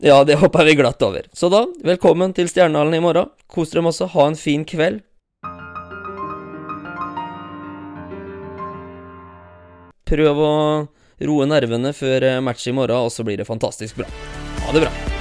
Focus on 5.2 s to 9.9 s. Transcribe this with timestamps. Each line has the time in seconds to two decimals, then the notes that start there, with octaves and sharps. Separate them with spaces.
5.43 F2 D#6
5.59 F2 F6
5.75 F2 D#6
5.91 G3 F6
6.05 G3 D#6
6.17 C6
6.23 D#3
6.30 D#6
6.37 F2
6.53 D#3
6.69 G2 D#6
6.85 F3 F6
6.96 C6
7.01 G2 D#6
7.17 F3 A#5
7.33 G2
7.48 G2
7.63 G2
7.80 G2
7.95 F2
8.11 G3
8.26 G3
8.43 F2
8.58 F2 C6
8.73 F2